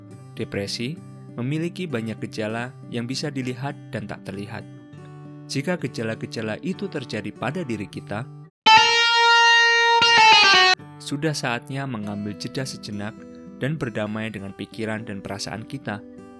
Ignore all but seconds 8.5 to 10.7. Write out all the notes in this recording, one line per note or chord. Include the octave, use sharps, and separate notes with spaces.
A4
A#4
A#4
A4
G#4
G4
F#4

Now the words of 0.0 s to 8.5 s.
Depresi memiliki banyak gejala yang bisa dilihat dan tak terlihat. Jika gejala-gejala itu terjadi pada diri kita,